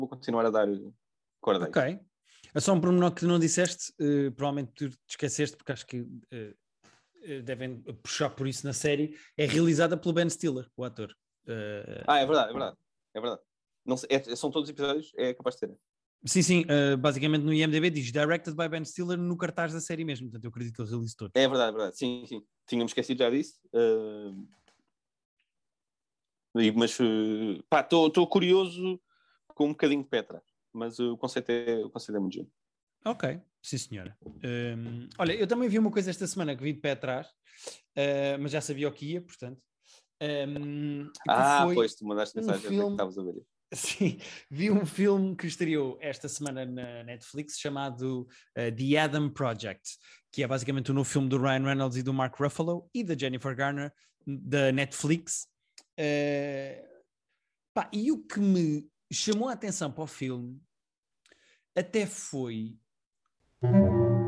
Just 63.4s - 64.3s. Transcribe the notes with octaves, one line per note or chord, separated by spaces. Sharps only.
B2
G3
F#2
A#2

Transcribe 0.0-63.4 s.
eu vou continuar a dar corda. Ok. É só um pormenor que não disseste, eh, provavelmente tu te esqueceste, porque acho que eh, devem puxar por isso na série. É realizada pelo Ben Stiller, o ator. Eh, Ah, é verdade, é verdade. É verdade. Não é- são todos os episódios, é capaz de ter. sim, sim, basicamente no IMDb diz Directed by Ben Stiller no cartaz da série mesmo, portanto eu acredito que ele realize todos. É verdade, é verdade. Sim, sim. Tínhamos esquecido já disso. Uh, mas uh, pá, estou curioso com um bocadinho de pé atrás. Mas uh, o conceito é, o conceito é muito giro. Ok, sim senhora. Hum, olha, eu também vi uma coisa esta semana que vi de pé atrás, eh, mas já sabia o que ia, portanto. Hum, que Ah, foi- pois, tu mandaste um mensagem a dizer que filme- estavas a ver. Sim, vi um filme que estreou esta semana na Netflix chamado uh, The Adam Project, que é basicamente o um novo filme do Ryan Reynolds e do Mark Ruffalo e da Jennifer Garner da Netflix. Uh, pá, e o que me chamou a atenção para o filme até foi